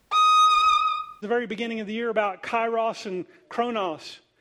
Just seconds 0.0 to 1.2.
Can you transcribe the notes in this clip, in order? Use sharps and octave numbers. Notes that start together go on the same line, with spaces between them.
D#6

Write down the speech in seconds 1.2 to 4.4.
the very beginning of the year about kairos and chronos.